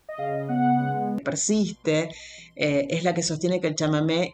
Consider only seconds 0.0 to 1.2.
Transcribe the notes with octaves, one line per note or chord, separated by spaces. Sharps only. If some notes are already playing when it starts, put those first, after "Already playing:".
D#5
C#3 F5
D#5
B3 F#5
G#3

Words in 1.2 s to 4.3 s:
persiste eh, es la que sostiene que el chamamé